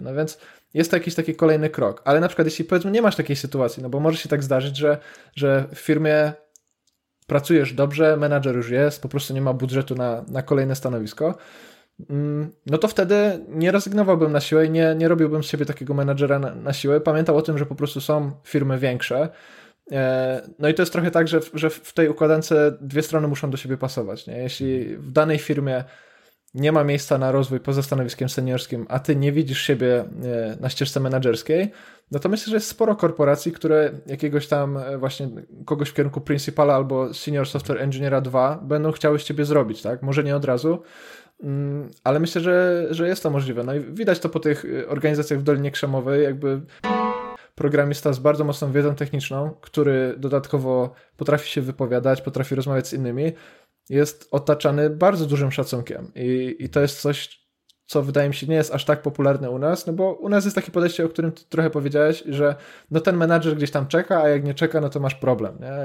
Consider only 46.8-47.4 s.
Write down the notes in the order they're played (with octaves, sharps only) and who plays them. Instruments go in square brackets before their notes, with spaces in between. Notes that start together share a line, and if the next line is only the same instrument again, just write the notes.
[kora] A3 B3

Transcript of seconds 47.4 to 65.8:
programista z bardzo mocną wiedzą techniczną, który dodatkowo potrafi się wypowiadać, potrafi rozmawiać z innymi, jest otaczany bardzo dużym szacunkiem i, i to jest coś, co wydaje mi się nie jest aż tak popularne u nas, no bo u nas jest takie podejście, o którym ty trochę powiedziałeś, że no ten menadżer gdzieś tam czeka, a jak nie czeka, no to masz problem, nie?